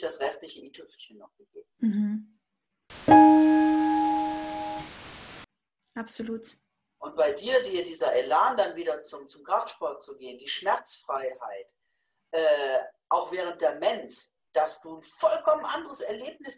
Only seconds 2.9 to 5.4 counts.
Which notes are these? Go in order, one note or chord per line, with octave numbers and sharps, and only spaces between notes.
D#4 G#5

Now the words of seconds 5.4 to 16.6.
Absolut. Und bei dir, dir dieser Elan dann wieder zum, zum Kraftsport zu gehen, die Schmerzfreiheit, äh, auch während der Mens, dass du ein vollkommen anderes Erlebnis